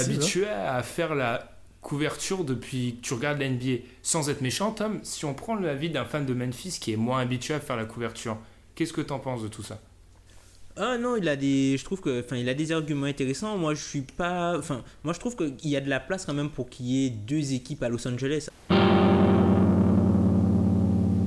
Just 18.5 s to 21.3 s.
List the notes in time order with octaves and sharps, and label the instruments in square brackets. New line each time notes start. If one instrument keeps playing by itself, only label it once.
[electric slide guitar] F#2 A2 G3 F4 G4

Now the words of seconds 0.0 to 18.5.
Hein. habitué à faire la couverture depuis que tu regardes la NBA. Sans être méchant, Tom, si on prend l'avis d'un fan de Memphis qui est moins habitué à faire la couverture, qu'est-ce que tu en penses de tout ça? Ah non, il a des, je trouve que, enfin, il a des arguments intéressants. Moi, je suis pas, enfin, moi, je trouve qu'il y a de la place quand même pour qu'il y ait deux équipes à Los Angeles.